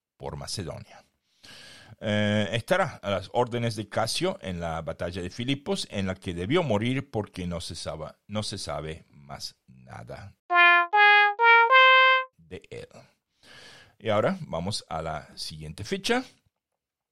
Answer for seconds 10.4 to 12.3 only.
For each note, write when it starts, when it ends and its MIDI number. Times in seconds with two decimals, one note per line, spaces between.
10.51 10.82 65
10.93 11.30 68
11.39 11.68 70
11.70 12.20 72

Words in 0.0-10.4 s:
por Macedonia. Eh, estará a las órdenes de Casio en la batalla de Filipos, en la que debió morir porque no se sabe, no se sabe más nada